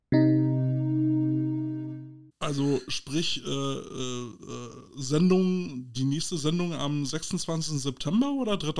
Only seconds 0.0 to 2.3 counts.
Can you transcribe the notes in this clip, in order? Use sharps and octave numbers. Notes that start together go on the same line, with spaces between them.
C3 D#4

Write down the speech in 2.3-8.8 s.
Also sprich, äh, äh, Sendung, die nächste Sendung am 26. September oder 3.